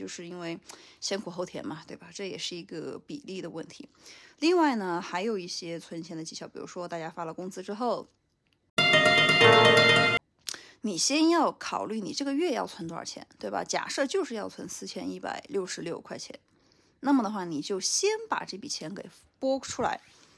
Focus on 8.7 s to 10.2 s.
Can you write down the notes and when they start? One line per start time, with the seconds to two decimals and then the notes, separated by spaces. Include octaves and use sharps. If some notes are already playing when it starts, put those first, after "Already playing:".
8.78 F5
8.93 D#5
9.05 F5
9.18 D#5
9.29 F5
9.41 A#2 A3 D#5
9.52 F5
9.65 D#5
9.77 F5
9.89 D#5
9.96 F5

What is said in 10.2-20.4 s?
你先要考虑你这个月要存多少钱，对吧？假设就是要存四千一百六十六块钱，那么的话，你就先把这笔钱给拨出来，